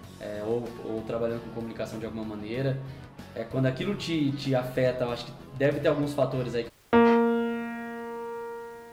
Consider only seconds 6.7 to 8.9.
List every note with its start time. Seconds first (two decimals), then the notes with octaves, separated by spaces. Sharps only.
6.93 A#3